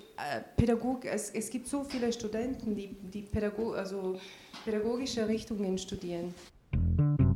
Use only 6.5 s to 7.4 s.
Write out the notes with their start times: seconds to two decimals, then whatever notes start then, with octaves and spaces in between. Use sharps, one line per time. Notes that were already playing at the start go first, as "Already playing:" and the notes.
6.73 E1
6.99 D3
7.19 G1 F#2 C3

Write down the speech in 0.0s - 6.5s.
äh, Pädagog, es, es gibt so viele Studenten, die, die Pädagog, also pädagogische Richtungen studieren.